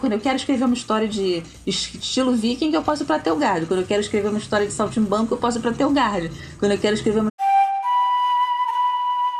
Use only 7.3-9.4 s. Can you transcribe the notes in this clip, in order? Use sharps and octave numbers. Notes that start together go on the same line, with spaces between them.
G5
B5
A#5
B5